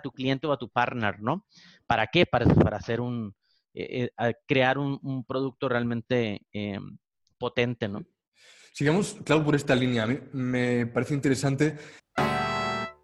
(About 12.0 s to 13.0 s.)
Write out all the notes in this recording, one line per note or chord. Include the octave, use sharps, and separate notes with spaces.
D2 A#2 G3 A3 F#4 G#4 E5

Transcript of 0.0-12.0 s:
a tu cliente o a tu partner, ¿no? ¿Para qué? Para, para hacer un, eh, eh, crear un, producto realmente em, potente, ¿no? Sigamos, claro, por esta línea. A mí me parece interesante